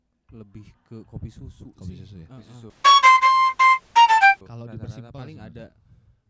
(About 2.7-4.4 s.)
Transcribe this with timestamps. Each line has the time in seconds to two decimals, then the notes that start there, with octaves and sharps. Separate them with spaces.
2.84 C#6
3.03 C6
3.22 C6
3.59 C6
3.96 A#5
4.09 A5
4.21 G5